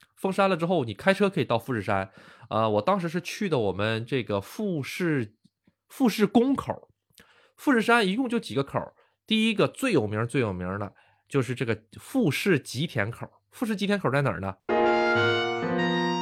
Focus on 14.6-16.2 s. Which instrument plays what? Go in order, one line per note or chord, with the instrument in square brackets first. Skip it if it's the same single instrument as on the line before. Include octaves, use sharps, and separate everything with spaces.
[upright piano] A#3 F4 G#4 D#5
[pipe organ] F5
[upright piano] A#2 [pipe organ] F#5
[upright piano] F3 B3
[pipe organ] A#5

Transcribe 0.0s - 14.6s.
封山了之后，你开车可以到富士山。呃，我当时是去的我们这个富士富士宫口。富士山一共就几个口，第一个最有名最有名的就是这个富士吉田口。富士吉田口在哪儿呢？